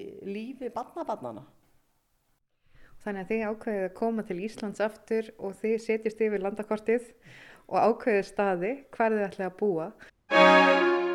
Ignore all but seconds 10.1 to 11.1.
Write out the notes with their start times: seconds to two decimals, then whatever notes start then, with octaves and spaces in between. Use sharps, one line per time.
10.32 F#3 C#4 D#4 C#5 G#5
10.77 F4